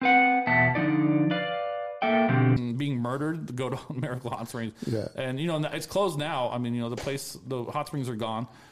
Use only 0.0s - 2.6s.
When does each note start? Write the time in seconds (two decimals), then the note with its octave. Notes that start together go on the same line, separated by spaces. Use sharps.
0.02 C4 B4 F#5
0.47 E2 B2 B3 E5 F#5 A5
0.75 D3 F3 D#4 D5
1.31 B4 D5 F5
2.02 A#3 A4 E5 G5
2.28 B2 D3 F3 C4 G4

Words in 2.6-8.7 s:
and being murdered, go to Miracle Hot Springs. Yeah. And you know, it's closed now. I mean, you know, the place, the hot springs are gone.